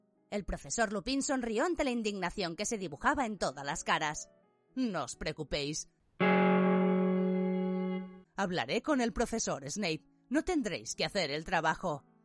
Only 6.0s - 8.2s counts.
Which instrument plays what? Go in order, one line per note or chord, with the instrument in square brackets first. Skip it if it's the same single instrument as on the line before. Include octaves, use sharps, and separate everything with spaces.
[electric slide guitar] F#3 G#4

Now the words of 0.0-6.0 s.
El profesor Lupin sonrió ante la indignación que se dibujaba en todas las caras. No os preocupéis.